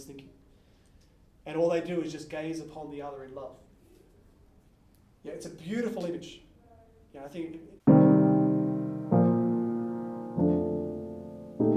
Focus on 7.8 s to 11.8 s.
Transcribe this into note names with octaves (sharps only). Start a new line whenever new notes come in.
C3 D#3 G3 C4
A#2 F3 A#3
F2 D3 F3 A3 D4
A#2 A3 D#4 G4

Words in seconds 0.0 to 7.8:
thinking. And all they do is just gaze upon the other in love. Yeah, it's a beautiful image. Know, I think